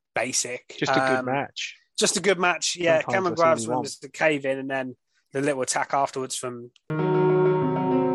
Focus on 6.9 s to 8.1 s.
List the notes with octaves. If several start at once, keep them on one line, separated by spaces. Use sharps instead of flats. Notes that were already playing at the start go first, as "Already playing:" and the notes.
Already playing: D#3
F#3
F#3
F#3
F#3
C3
F#3
C4